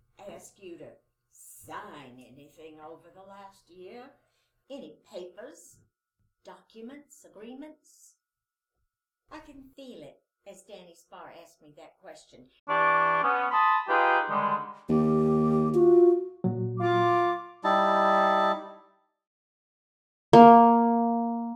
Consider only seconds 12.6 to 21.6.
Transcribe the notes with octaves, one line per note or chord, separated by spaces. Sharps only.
E3 D4 G4 D5 C#6
B3 C#4
A5 B5 C6 D#6
D#4 F4 G4 G#4 B4 G5
D3 D#3 G3 G#3
D#2 G4
F4 F#4
A#2 F#3
F4 D6
G3 D#4 E4 A5
A#3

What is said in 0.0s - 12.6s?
ask you to sign anything over the last year? Any papers, documents, agreements? I can feel it as Danny Spar asked me that question.